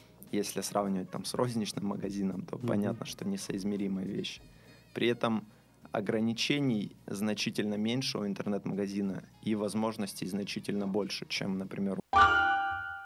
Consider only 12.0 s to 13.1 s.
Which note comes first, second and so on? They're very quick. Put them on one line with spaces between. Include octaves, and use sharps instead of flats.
G5 D6 F#6 F6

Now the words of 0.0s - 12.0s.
Если сравнивать там с розничным магазином, то mm-hmm. понятно, что несоизмеримые вещи. При этом ограничений значительно меньше у интернет-магазина и возможностей значительно больше, чем, например,